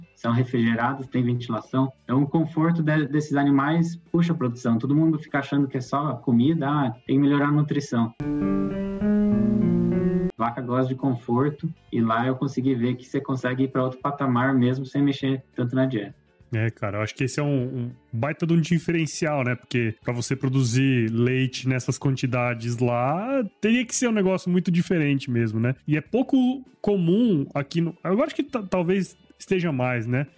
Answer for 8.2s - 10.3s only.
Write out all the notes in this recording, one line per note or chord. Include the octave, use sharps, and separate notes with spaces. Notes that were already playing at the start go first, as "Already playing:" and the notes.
Already playing: D3
G3
G3
G#3
A#2
F3
F#3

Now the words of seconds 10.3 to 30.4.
Vaca gosta de conforto e lá eu consegui ver que você consegue ir para outro patamar mesmo sem mexer tanto na dieta. É, cara, eu acho que esse é um, um baita de um diferencial, né? Porque para você produzir leite nessas quantidades lá, teria que ser um negócio muito diferente mesmo, né? E é pouco comum aqui no. Eu acho que talvez esteja mais, né?